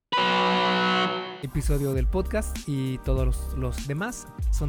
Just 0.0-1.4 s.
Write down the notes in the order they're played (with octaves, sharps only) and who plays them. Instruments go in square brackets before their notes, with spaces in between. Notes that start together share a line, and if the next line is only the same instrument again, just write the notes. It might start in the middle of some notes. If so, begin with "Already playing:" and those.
[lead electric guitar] F#3 B4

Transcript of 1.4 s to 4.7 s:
episodio del podcast y todos los, demás son